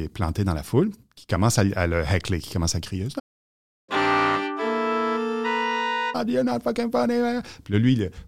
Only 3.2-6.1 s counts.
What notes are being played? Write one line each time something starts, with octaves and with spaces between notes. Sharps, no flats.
G2 D#3 C4 D4 G4
A#3 E4 A4
B4 A#5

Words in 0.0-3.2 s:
est planté dans la foule, qui commence à, à le heckler, qui commence à crier